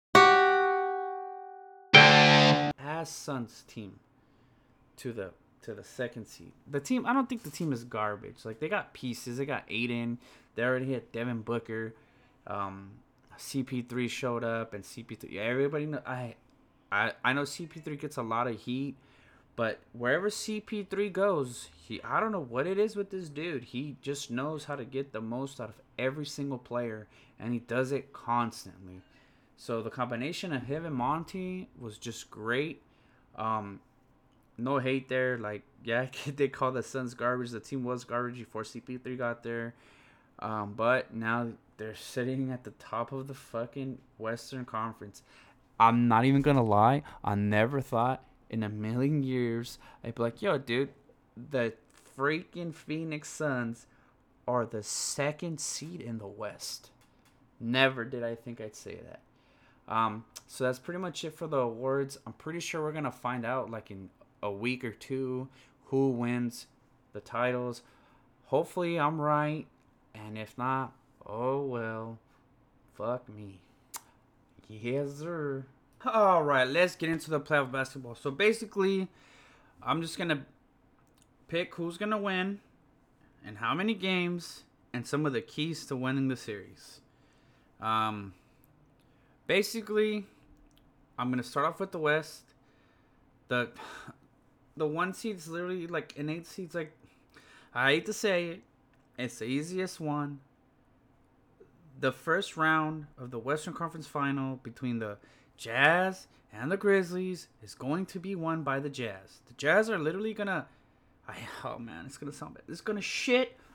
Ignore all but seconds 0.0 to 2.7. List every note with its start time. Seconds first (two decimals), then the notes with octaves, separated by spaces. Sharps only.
0.15 F#4 G4
1.95 D2 D3 G5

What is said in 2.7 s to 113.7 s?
ass Suns team to the to the second seed. The team I don't think the team is garbage. Like they got pieces. They got Ayton. They already had Devin Booker. Um, CP3 showed up and CP3. Everybody know I I I know CP3 gets a lot of heat, but wherever CP3 goes, he I don't know what it is with this dude. He just knows how to get the most out of every single player and he does it constantly. So the combination of him and Monty was just great. Um no hate there. Like, yeah, they call the Suns garbage. The team was garbage before CP3 got there. Um, but now they're sitting at the top of the fucking Western Conference. I'm not even gonna lie. I never thought in a million years I'd be like, yo, dude, the freaking Phoenix Suns are the second seed in the West. Never did I think I'd say that. Um, so that's pretty much it for the awards. I'm pretty sure we're gonna find out like in a week or two who wins the titles. Hopefully I'm right, and if not, oh well, fuck me. Yes, sir. All right, let's get into the playoff basketball. So basically, I'm just gonna pick who's gonna win and how many games and some of the keys to winning the series. Um, basically, I'm gonna start off with the West. The the one seed's literally like an eight seed's like I hate to say it, it's the easiest one. The first round of the Western Conference Final between the Jazz and the Grizzlies is going to be won by the Jazz. The Jazz are literally gonna, I, oh man, it's gonna sound bad. It's gonna shit